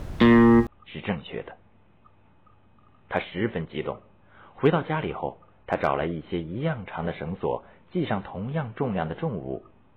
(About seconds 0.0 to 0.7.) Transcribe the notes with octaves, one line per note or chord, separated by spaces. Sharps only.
A#2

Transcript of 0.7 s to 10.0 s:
是正确的。他十分激动，回到家里后，他找来一些一样长的绳索，系上同样重量的重物，